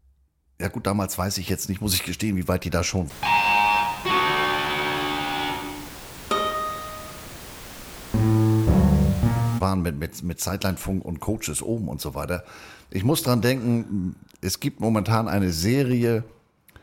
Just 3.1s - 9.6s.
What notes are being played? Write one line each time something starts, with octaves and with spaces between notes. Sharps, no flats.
G#5 A#5
D4 F#4
D#5
A2
D2 G2 F#3
A#2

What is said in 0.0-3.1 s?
ja gut, damals weiß ich jetzt nicht, muss ich gestehen, wie weit die da schon